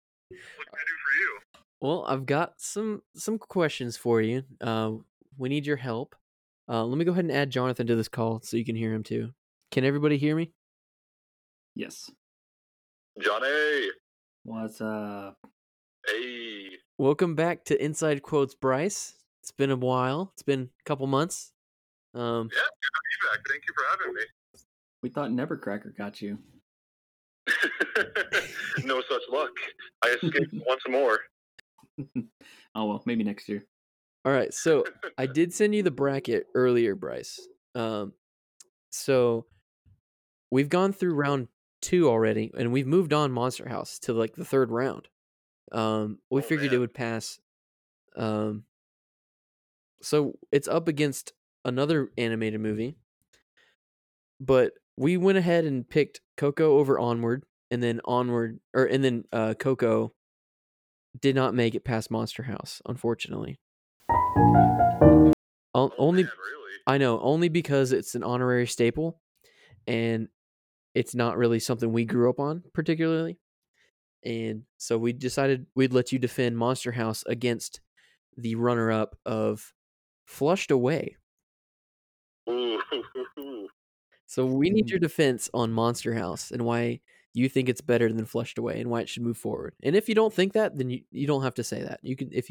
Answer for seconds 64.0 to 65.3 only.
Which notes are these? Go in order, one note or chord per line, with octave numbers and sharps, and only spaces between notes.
A#5
B5
A#1 A#2 G#5
F5
F#5
F5
D#2 D#3 D5